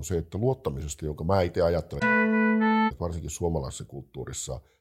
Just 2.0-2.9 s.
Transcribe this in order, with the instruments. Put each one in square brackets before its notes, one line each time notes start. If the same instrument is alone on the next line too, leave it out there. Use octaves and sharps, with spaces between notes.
[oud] A3 [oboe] B4
[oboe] B4
A4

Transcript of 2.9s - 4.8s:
että varsinkin suomalaisessa kulttuurissa,